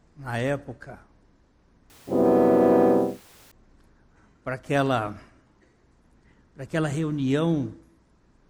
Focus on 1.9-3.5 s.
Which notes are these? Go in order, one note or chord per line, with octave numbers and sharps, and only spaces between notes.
F#2 C3 G3 B3 E4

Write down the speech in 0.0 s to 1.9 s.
na época